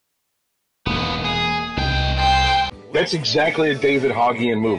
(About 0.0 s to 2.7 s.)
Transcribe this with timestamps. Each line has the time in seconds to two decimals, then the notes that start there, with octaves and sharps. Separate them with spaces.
0.86 E1 D#2 A#3 B3
1.24 G#4
1.77 C2 B2 G5
2.19 A4 C5 G5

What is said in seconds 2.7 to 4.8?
that's exactly a David Hoggian move.